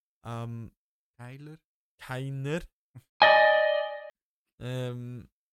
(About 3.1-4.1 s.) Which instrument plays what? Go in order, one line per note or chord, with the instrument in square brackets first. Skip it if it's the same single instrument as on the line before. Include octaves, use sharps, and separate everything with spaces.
[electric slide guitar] D5 D#5 G#5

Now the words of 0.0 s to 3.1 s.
Ähm, Kyler? Keiner,